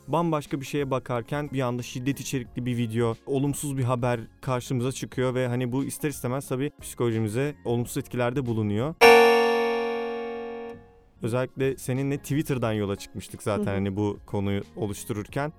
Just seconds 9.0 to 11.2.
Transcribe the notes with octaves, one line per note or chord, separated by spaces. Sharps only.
A#3 C#4 A#4 F#5 G5 A5